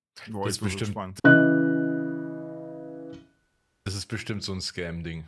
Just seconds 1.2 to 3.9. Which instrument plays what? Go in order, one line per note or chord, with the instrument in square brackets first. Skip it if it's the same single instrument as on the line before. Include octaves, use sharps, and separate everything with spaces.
[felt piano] C#3 E3 D#5 F#6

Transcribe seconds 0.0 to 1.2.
Boah, Das ich ist, so bestimmt, gespannt.